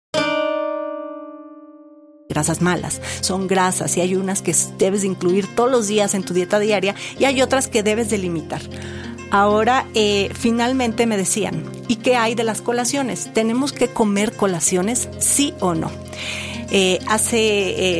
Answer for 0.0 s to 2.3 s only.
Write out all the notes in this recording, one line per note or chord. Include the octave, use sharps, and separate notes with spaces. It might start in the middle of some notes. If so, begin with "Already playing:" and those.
D4 D#4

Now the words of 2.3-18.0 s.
grasas malas. Son grasas y hay unas que debes de incluir todos los días en tu dieta diaria y hay otras que debes de limitar. Ahora, eh, finalmente me decían, ¿y qué hay de las colaciones? ¿Tenemos que comer colaciones, sí o no? Eh, hace